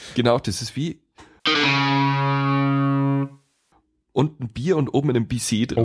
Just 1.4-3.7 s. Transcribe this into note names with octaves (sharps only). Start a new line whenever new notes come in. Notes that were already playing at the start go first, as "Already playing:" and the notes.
D#3
D3
C#3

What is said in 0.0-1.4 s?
Genau, das ist wie